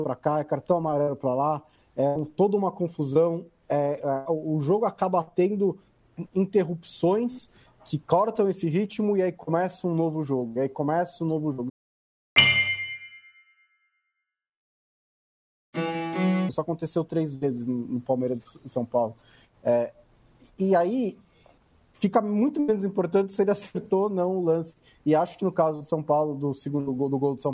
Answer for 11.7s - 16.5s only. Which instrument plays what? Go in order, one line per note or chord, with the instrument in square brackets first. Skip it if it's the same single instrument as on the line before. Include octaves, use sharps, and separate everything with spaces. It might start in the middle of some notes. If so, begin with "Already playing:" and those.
[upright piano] C7 D7 F#7
[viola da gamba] E3
F#3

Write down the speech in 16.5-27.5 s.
Isso aconteceu três vezes no Palmeiras e São Paulo. É, e aí fica muito menos importante se ele acertou ou não o lance. E acho que no caso do São Paulo, do segundo gol, do gol do São